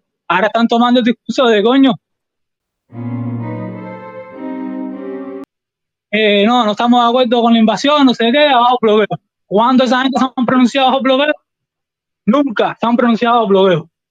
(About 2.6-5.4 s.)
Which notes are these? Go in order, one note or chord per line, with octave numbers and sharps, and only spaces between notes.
A#2 B3 C#4 F4
F#3 D#4 B4
A4 C5
G3 C4 D#4
C4 C#4 G4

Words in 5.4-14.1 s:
eh, no, no estamos de acuerdo con la invasión, no sé qué, abajo bloqueo. ¿Cuándo esa gente se han pronunciado bajo bloqueo? Nunca se han pronunciado bajo bloqueo.